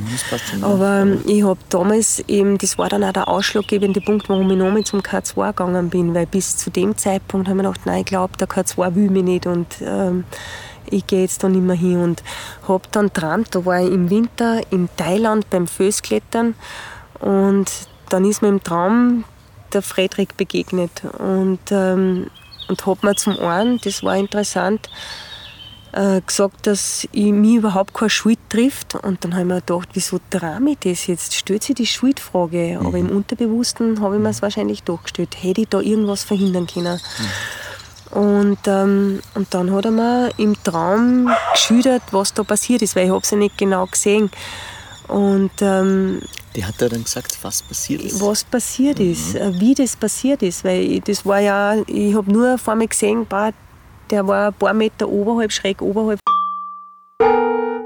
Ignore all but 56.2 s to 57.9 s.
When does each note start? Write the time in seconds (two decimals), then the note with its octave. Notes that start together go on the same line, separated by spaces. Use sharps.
56.27 D6
57.20 B3 A4 A#4 G5 G#5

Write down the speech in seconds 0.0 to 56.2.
Mhm, Aber ja. ich habe damals eben, das war dann auch der ausschlaggebende Punkt, warum ich nochmal zum K2 gegangen bin, weil bis zu dem Zeitpunkt habe ich gedacht, nein, ich glaube, der K2 will mich nicht und ähm, ich gehe jetzt da nicht mehr hin und habe dann geträumt, da war ich im Winter in Thailand beim Fösklettern und dann ist mir im Traum der Frederik begegnet und ähm, und hat mir zum einen, das war interessant, äh, gesagt, dass ich mich überhaupt keine Schuld trifft. Und dann habe ich mir gedacht, wieso trame ich das jetzt? Stellt sich die Schuldfrage. Mhm. Aber im Unterbewussten habe ich mir es wahrscheinlich doch gestellt. Hätte ich da irgendwas verhindern können? Mhm. Und, ähm, und dann hat er mir im Traum geschildert, was da passiert ist, weil ich habe es ja nicht genau gesehen. Und ähm, die hat er dann gesagt, was passiert ist? Was passiert mhm. ist, äh, wie das passiert ist. Weil ich, das war ja, ich habe nur vor mir gesehen, boah, der war ein paar Meter oberhalb, schräg oberhalb